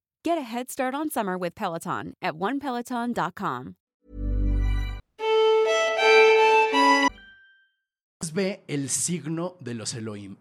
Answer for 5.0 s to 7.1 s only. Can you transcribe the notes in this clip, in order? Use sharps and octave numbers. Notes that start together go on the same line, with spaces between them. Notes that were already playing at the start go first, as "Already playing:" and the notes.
A4
E5
A4 G5
A5
C#4 B5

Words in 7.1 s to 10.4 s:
ve el signo de los Elohim.